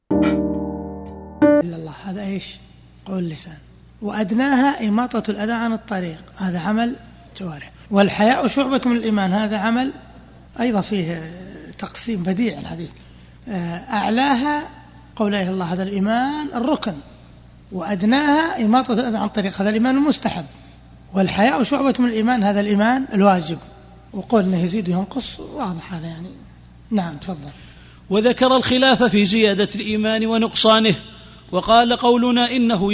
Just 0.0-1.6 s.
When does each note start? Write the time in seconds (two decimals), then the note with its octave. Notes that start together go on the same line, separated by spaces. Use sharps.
0.11 D#2 D#3 G3 D4
1.42 D4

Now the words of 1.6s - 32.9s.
إلا الله. هذا إيش؟ قول اللسان وأدناها إماطة الأذى عن الطريق. هذا عمل جوارح. والحياء شعبة من الإيمان. هذا عمل أيضا فيه تقسيم بديع الحديث. أعلاها قول لا إله إلا الله. هذا الإيمان الركن. وأدناها إماطة الأذى عن الطريق. هذا الإيمان المستحب. والحياء شعبة من الإيمان. هذا الإيمان الواجب. وقول أنه يزيد وينقص. واضح هذا يعني. نعم تفضل. وذكر الخلاف في زيادة الإيمان ونقصانه وقال قولنا إنه